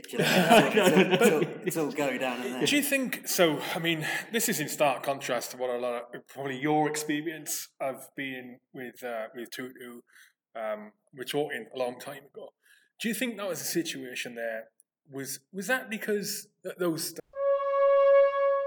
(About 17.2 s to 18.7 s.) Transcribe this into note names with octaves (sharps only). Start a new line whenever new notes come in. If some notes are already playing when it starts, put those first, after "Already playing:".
C#5